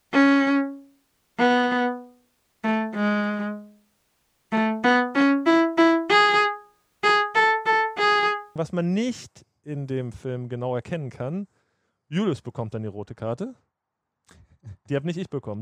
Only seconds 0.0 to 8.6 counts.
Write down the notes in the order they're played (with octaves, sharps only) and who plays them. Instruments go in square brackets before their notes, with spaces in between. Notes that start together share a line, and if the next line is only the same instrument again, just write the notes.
[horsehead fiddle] C#4
B3
A3
G#3
A3
B3
C#4
E4
E4
G#4
G#4
A4
A4
G#4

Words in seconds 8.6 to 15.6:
Was man nicht in dem Film genau erkennen kann, Julius bekommt dann die rote Karte. Die habe nicht ich bekommen.